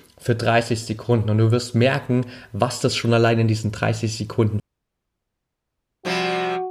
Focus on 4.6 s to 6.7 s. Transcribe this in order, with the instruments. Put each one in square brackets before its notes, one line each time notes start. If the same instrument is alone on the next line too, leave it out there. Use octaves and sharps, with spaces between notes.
[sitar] C3 F3 G3 [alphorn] F#4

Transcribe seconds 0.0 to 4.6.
für 30 Sekunden und du wirst merken, was das schon allein in diesen 30 Sekunden